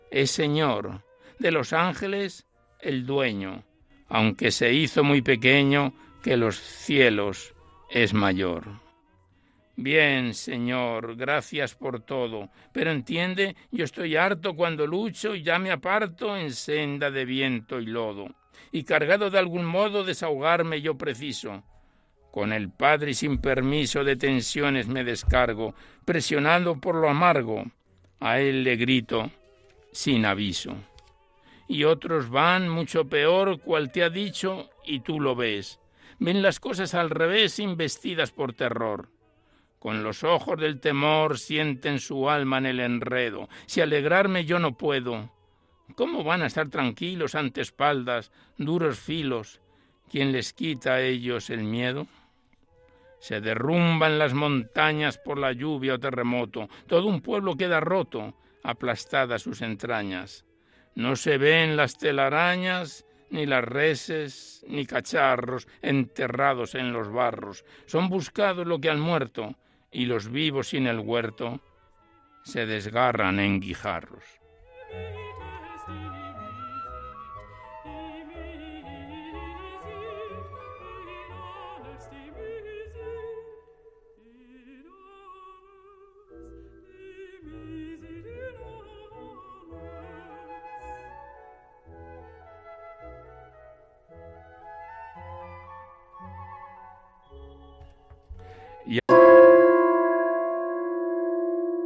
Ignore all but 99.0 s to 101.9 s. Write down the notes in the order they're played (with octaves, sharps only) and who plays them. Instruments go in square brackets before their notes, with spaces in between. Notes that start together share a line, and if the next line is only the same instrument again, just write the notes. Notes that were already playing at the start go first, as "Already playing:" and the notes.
[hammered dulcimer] E4 F4 C5 C#5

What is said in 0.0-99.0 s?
es Señor, de los ángeles el dueño, aunque se hizo muy pequeño, que los cielos es mayor. Bien, Señor, gracias por todo, pero entiende, yo estoy harto cuando lucho y ya me aparto en senda de viento y lodo, y cargado de algún modo desahogarme yo preciso. Con el Padre sin permiso de tensiones me descargo, presionado por lo amargo, a él le grito sin aviso. Y otros van mucho peor cual te ha dicho y tú lo ves. Ven las cosas al revés investidas por terror con los ojos del temor sienten su alma en el enredo. Si alegrarme yo no puedo, ¿cómo van a estar tranquilos ante espaldas, duros filos? ¿Quién les quita a ellos el miedo? Se derrumban las montañas por la lluvia o terremoto. Todo un pueblo queda roto, aplastadas sus entrañas. No se ven las telarañas, ni las reses, ni cacharros enterrados en los barros. Son buscados lo que han muerto, y los vivos sin el huerto se desgarran en guijarros. Y